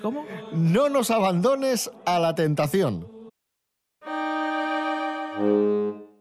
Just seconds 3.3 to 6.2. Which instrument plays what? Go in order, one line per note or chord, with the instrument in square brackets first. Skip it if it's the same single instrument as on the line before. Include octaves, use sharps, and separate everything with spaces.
[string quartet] D#4 D5 G5
[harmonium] G#2